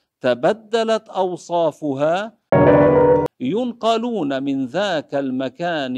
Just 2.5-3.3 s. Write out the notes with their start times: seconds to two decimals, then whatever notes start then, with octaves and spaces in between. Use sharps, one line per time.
2.52 E2 D3 F#3 A#4 C#5
2.67 B4 D5
2.81 B4
2.95 A#4
3.09 B4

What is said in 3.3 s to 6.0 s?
ينقلون من ذاك المكان